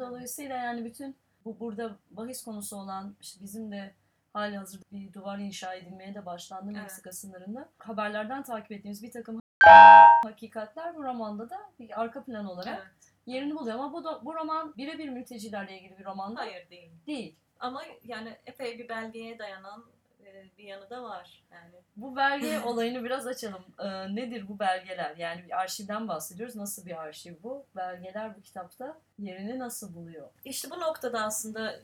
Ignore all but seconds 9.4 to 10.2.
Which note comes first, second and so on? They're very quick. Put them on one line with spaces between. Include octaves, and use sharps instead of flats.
G6 G#5 E5 A#5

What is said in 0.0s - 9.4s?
Dolayısıyla yani bütün bu burada bahis konusu olan işte bizim de hali hazırda bir duvar inşa edilmeye de başlandı evet. Meksika sınırında. Haberlerden takip ettiğimiz bir takım